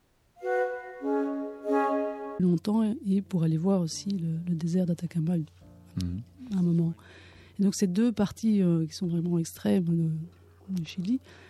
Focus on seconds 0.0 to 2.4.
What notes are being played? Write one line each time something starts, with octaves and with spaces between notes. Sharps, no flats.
F#4 B4 F5
C#4 G#4 D#5
C#4 G#4 D#5